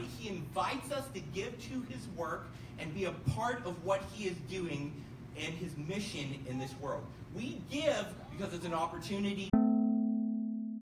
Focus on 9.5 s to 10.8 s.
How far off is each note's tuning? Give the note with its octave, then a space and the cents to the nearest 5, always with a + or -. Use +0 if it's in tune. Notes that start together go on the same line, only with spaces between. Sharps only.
A3 +0 C4 -40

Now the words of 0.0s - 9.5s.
He invites us to give to his work and be a part of what he is doing and his mission in this world. We give because it's an opportunity